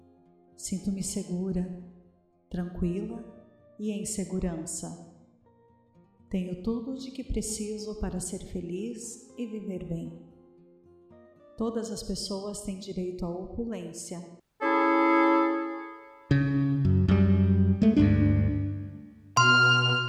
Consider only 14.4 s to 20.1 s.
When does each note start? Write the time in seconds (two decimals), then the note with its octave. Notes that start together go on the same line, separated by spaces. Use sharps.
14.62 C#4 E4 G#4 A4
16.31 C#3
16.85 F#2
17.08 F#2 G3
17.82 G#3 A3
17.96 D2 G2 G#3 D4
19.37 B2 C6 F6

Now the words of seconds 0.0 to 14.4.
Sinto-me segura, tranquila e em segurança. Tenho tudo de que preciso para ser feliz e viver bem. Todas as pessoas têm direito à opulência,